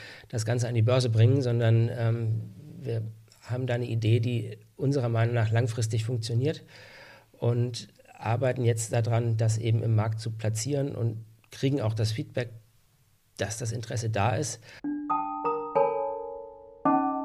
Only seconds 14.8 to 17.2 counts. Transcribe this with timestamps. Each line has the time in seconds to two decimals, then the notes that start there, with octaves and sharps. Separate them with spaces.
14.84 D4
15.10 G5 A5 D#6
15.44 A#4 A#5 D#6
15.75 A4 A#4 C#5 G#5 A5 B5
16.85 C#4 D#4 D#5 F#5 A5 D6